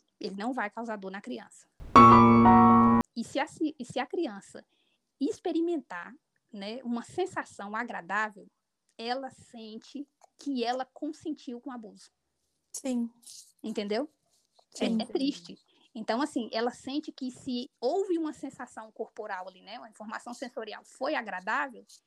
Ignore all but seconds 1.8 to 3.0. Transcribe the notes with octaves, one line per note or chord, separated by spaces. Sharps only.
A#2 A#3 C#6 E6
B5 D6
F#5 A#5